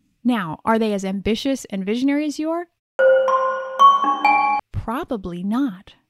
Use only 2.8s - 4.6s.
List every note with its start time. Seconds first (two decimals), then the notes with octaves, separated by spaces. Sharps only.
2.99 C5
3.28 C6
3.79 C#6
4.04 D4
4.25 G#5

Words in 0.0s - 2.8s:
Now, are they as ambitious and visionary as you are?